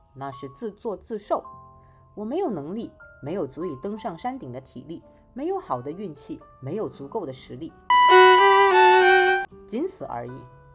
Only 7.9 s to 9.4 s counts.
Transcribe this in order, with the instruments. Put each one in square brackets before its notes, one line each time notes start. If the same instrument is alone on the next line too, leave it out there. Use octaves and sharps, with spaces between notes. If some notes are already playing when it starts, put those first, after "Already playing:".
Already playing: [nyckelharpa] B5
[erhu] F#4
G4
[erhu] F#4 [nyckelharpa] A5
[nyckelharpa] G5